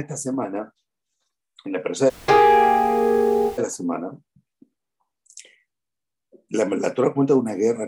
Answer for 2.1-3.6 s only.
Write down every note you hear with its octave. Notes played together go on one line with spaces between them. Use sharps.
A#3 G4 G#4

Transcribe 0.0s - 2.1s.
esta semana, en la persona